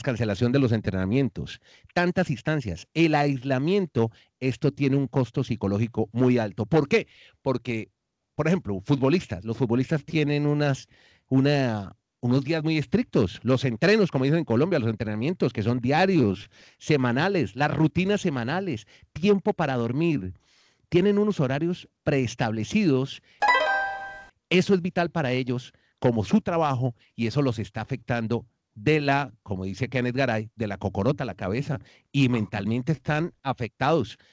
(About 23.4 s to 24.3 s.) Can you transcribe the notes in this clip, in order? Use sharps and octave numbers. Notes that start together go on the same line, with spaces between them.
G#5
B5
C5
D#5
G5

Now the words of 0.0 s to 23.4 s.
cancelación de los entrenamientos, tantas instancias, el aislamiento, esto tiene un costo psicológico muy alto. ¿Por qué? Porque, por ejemplo, futbolistas, los futbolistas tienen unas, una, unos días muy estrictos. Los entrenos, como dicen en Colombia, los entrenamientos que son diarios, semanales, las rutinas semanales, tiempo para dormir, tienen unos horarios preestablecidos.